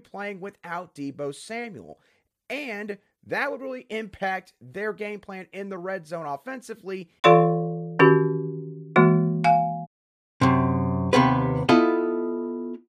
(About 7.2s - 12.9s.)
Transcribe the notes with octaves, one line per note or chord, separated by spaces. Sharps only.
E3 F4 A4 D5 F5 C6
D#3 C#4 F#4 G4
E3 G#3 A#3 F#4
F5 G#5
F#2 C3
D#2 C3 B3 B4
B3 E4 F4 A4 D#5